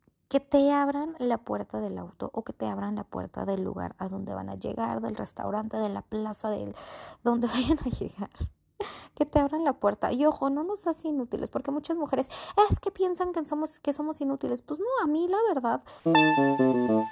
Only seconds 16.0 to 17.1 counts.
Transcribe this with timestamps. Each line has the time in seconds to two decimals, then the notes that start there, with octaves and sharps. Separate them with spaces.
16.05 E3
16.14 D#3 A5
16.37 C#3
16.59 C3
16.73 B2
16.88 A2